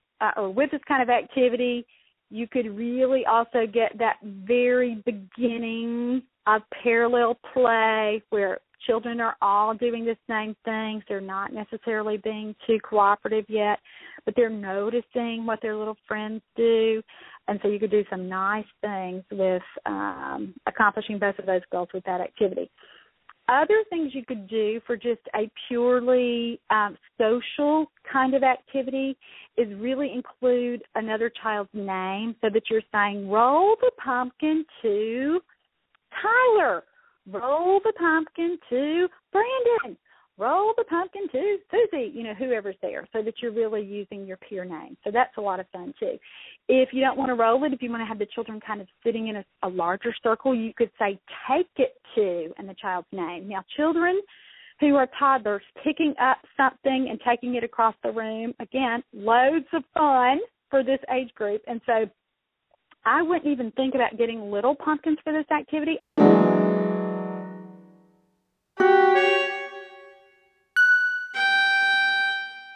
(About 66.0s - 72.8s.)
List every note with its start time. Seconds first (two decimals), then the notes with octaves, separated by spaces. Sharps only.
66.17 E3 F#3 G#3 A#3 D4
68.80 F#4 G4
69.15 C#5
70.76 F#6
71.34 G5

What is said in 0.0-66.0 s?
uh, or with this kind of activity. You could really also get that very beginning of parallel play where children are all doing the same things. They're not necessarily being too cooperative yet, but they're noticing what their little friends do. And so you could do some nice things with um, accomplishing both of those goals with that activity. Other things you could do for just a purely um, social kind of activity is really include another child's name so that you're saying, roll the pumpkin to Tyler roll the pumpkin to Brandon, roll the pumpkin to Susie, you know, whoever's there, so that you're really using your peer name. So that's a lot of fun too. If you don't want to roll it, if you want to have the children kind of sitting in a, a larger circle, you could say take it to and the child's name. Now children who are toddlers picking up something and taking it across the room, again, loads of fun for this age group. And so I wouldn't even think about getting little pumpkins for this activity.